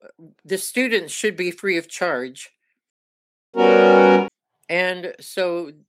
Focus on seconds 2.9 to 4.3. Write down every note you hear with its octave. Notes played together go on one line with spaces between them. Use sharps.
G3 B3 C#4 F#4 A#4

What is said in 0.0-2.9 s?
the students should be free of charge.